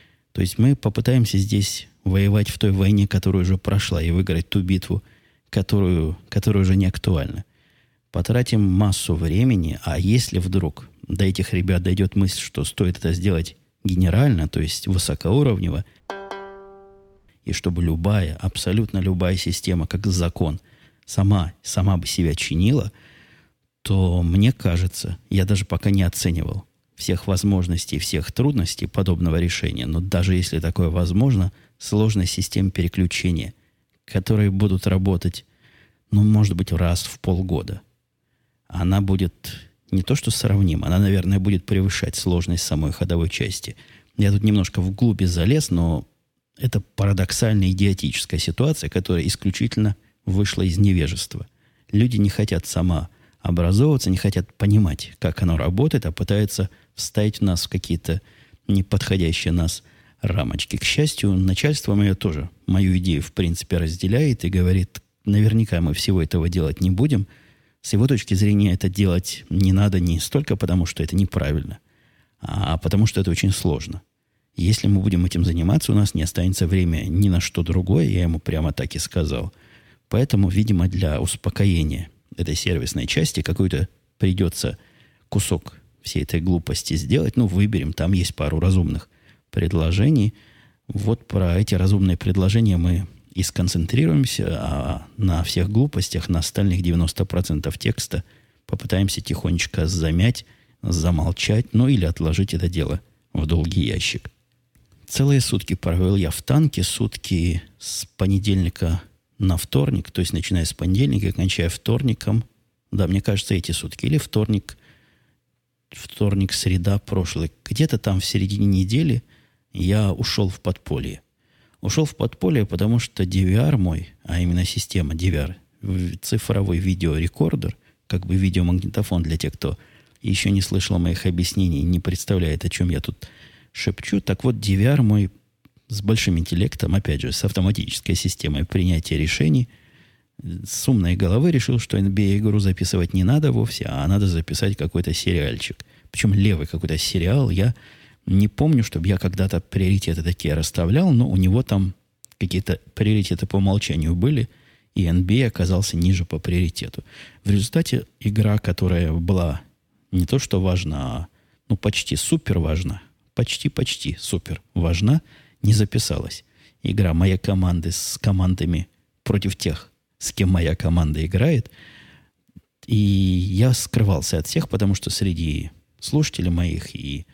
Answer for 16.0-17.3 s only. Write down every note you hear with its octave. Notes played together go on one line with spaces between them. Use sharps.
G3
G3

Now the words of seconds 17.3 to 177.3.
и чтобы любая, абсолютно любая система, как закон, сама, сама бы себя чинила, то мне кажется, я даже пока не оценивал всех возможностей, всех трудностей подобного решения, но даже если такое возможно, сложность систем переключения, которые будут работать, ну, может быть, раз в полгода, она будет не то что сравнима, она, наверное, будет превышать сложность самой ходовой части. Я тут немножко вглубь залез, но это парадоксальная идиотическая ситуация, которая исключительно вышла из невежества. Люди не хотят сама образовываться, не хотят понимать, как оно работает, а пытаются вставить нас в какие-то неподходящие нас рамочки. К счастью, начальство мое тоже мою идею, в принципе, разделяет и говорит, наверняка мы всего этого делать не будем. С его точки зрения это делать не надо не столько потому, что это неправильно, а потому что это очень сложно. Если мы будем этим заниматься, у нас не останется времени ни на что другое, я ему прямо так и сказал. Поэтому, видимо, для успокоения этой сервисной части какой-то придется кусок всей этой глупости сделать. Ну, выберем, там есть пару разумных предложений. Вот про эти разумные предложения мы и сконцентрируемся, а на всех глупостях, на остальных 90% текста попытаемся тихонечко замять, замолчать, ну или отложить это дело в долгий ящик. Целые сутки провел я в танке, сутки с понедельника на вторник, то есть начиная с понедельника, кончая вторником, да, мне кажется, эти сутки, или вторник, вторник, среда прошлый, где-то там в середине недели я ушел в подполье. Ушел в подполье, потому что DVR мой, а именно система DVR, цифровой видеорекордер, как бы видеомагнитофон для тех, кто еще не слышал моих объяснений, не представляет, о чем я тут шепчу. Так вот, DVR мой с большим интеллектом, опять же, с автоматической системой принятия решений, с умной головы решил, что NBA-игру записывать не надо вовсе, а надо записать какой-то сериальчик. Причем левый какой-то сериал. Я не помню, чтобы я когда-то приоритеты такие расставлял, но у него там какие-то приоритеты по умолчанию были, и NBA оказался ниже по приоритету. В результате игра, которая была не то что важна, а ну почти супер важна, почти-почти супер важна– не записалась. Игра моей команды с командами против тех, с кем моя команда играет. И я скрывался от всех, потому что среди слушателей моих и,